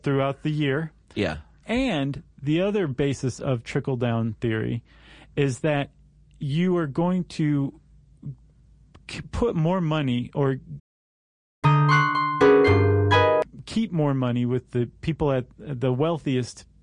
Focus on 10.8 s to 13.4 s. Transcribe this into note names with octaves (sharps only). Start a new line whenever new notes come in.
D3 A#5 D#6 G6
C6 C#6 F#6 C7
C6
C#4 D4 F#4 G#4 A#4 B4
G2 F4 G6 C7
A#4 B4 D#5 G#5 B5 G#6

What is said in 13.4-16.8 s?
keep more money with the people at the wealthiest